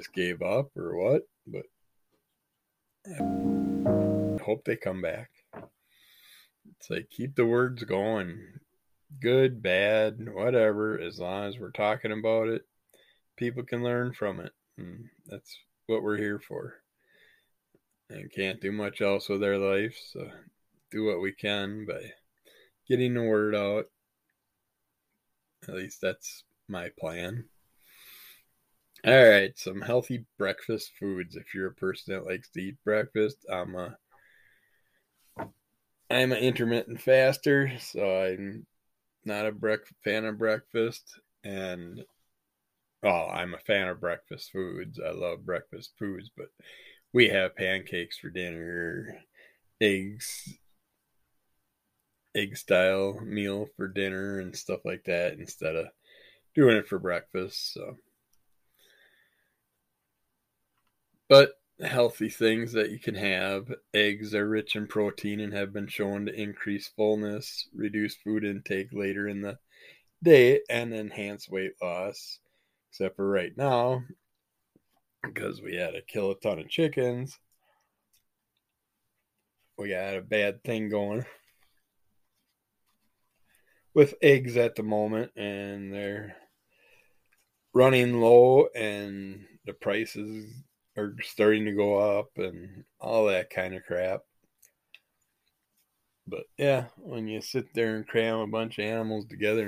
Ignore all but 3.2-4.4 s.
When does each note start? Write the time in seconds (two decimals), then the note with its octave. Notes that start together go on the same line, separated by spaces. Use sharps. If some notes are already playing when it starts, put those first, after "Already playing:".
Already playing: F#2 D#3 G#3 F5
3.43 F#2 D#3 G#3
3.86 G#2 D#3 F#3 D#5